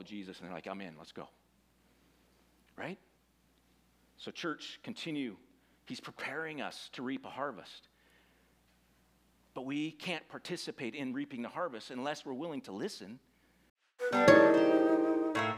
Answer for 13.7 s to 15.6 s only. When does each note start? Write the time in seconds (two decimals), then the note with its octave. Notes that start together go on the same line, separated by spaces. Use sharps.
14.00 B4
14.12 G3 B3 D4 A4
14.28 D#4 E4 G#4 A#4 C#5
14.54 G4 C5
15.35 A2 A#3 E5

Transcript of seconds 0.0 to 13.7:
Jesus, and they're like, I'm in, let's go. Right? So, church, continue. He's preparing us to reap a harvest. But we can't participate in reaping the harvest unless we're willing to listen